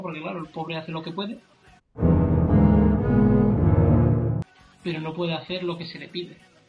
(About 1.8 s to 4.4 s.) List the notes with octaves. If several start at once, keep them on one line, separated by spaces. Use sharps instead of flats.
F1 E2 G2 C3 D#3
D2 G#2 E3 G#3 A#3
G#1 A#2 C#3 G#3 B3
G1 D#2 A#2 D3 E3 F3